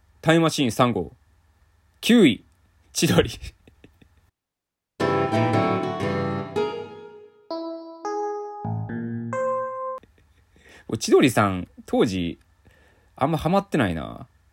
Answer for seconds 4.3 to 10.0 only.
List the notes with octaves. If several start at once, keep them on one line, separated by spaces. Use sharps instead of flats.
G2 C#3 E3 F3 G3 E4
A#2 E3 D#4 E4 G5
D3 F#3 C4 E4 F#4
F#4
G2 C#3 E3
G#4 A#4
E4
G#4
A1
A#2
C5